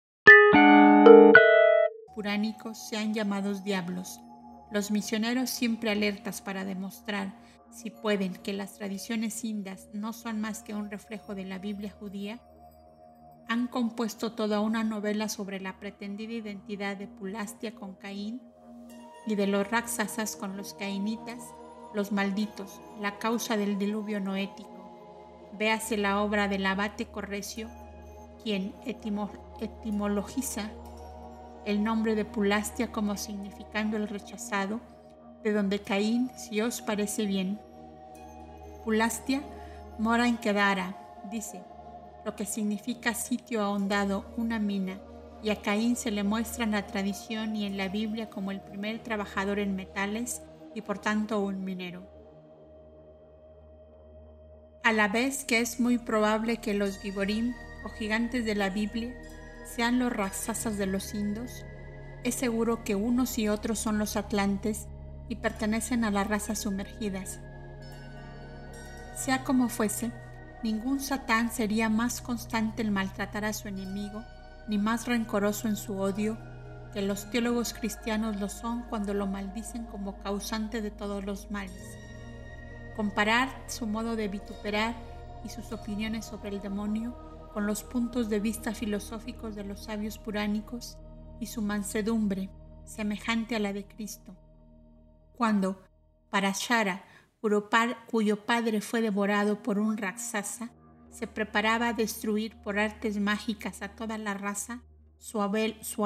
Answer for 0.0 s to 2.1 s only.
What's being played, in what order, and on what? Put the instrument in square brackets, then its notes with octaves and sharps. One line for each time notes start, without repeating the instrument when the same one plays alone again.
[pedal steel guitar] G#4 [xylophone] A6 B6
[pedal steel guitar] G#3 D4 F#5
[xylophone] A4 A#4
[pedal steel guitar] D#5 E5 F#6